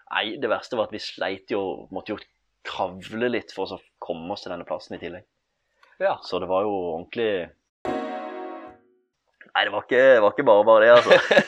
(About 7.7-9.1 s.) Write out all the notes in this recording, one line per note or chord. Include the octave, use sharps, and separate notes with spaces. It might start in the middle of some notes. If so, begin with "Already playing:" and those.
A#3 C4 C#4 D#4 E4 F#4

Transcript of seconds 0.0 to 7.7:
Nei, det verste var at vi sleit jo, måtte jo kravle litt for å komme oss til denne plassen i tillegg. Ja. Så det var jo ordentlig